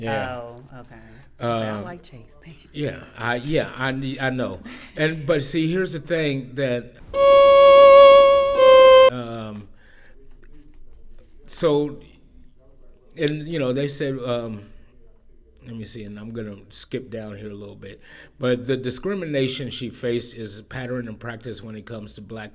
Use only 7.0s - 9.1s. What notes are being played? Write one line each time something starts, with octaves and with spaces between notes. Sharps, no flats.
C#5
C5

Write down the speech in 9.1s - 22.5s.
um so and you know, they said um let me see, and I'm going to skip down here a little bit. But the discrimination she faced is a pattern and practice when it comes to black